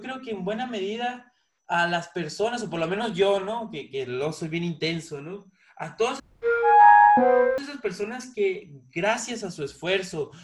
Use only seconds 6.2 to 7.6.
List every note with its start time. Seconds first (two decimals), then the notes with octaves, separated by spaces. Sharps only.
6.43 A#4
6.62 G#5
6.79 A#5
7.17 B3 C5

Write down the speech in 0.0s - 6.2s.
creo que en buena medida, a las personas, o por lo menos yo, ¿no? Que, que lo soy bien intenso, ¿no? A todas